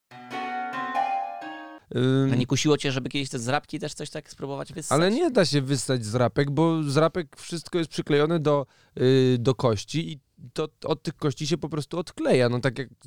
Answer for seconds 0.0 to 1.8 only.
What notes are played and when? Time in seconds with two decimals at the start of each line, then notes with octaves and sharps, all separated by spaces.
0.11 B2
0.31 B3 C#4 F#4 A4 F#5
0.73 B3 C4
0.95 D5 F5 G5 G#5
1.41 D#4 C#5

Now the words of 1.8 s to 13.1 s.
ym, A nie kusiło cię, żeby kiedyś te z rapki też coś tak spróbować wyssać? Ale nie da się wyssać z rapek, bo z rapek wszystko jest przyklejone do, y, do kości i to od tych kości się po prostu odkleja. No tak jak